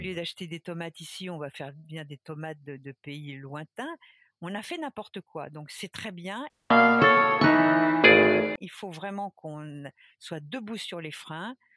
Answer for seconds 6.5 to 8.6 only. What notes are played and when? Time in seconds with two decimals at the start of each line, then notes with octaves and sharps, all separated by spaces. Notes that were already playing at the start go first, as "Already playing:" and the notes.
6.70 B2 A#3 D5 F5
7.02 A4 C#5 C#6 A6
7.41 E3 D#4 C#6 E6 F#6
8.04 G#1 A3 G#4 D5 F5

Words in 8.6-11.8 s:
Il faut vraiment qu'on soit debout sur les freins